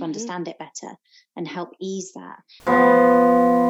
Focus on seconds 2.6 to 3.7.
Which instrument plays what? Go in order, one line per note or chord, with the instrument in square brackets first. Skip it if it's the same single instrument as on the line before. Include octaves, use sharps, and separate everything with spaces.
[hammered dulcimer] F3 B3